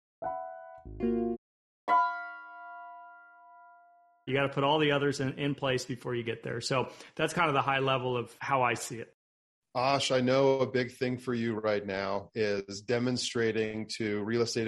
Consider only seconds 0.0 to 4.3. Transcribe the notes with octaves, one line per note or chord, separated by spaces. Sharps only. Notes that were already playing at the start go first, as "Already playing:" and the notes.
E5 F#5 B5
G#1
A#3 F4 F#4
F5 B5 C#6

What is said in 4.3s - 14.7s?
You got to put all the others in, in place before you get there. So that's kind of the high level of how I see it. Ash, I know a big thing for you right now is demonstrating to real estate